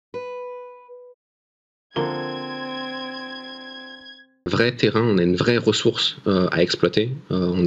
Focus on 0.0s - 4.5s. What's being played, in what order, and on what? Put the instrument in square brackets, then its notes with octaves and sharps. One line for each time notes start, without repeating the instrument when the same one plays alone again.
[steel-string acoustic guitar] B4
[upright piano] D3 F3 G7 [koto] A#3 [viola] C4 [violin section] G#6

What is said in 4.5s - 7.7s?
vrai terrain, on a une vraie ressource à exploiter. on